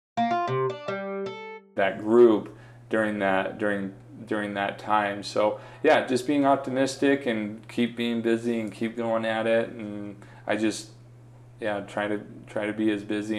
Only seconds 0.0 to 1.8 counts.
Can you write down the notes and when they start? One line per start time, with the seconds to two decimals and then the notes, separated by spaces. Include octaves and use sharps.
0.17 A#3
0.31 F4
0.47 C3
0.70 D4
0.88 G3
1.26 A4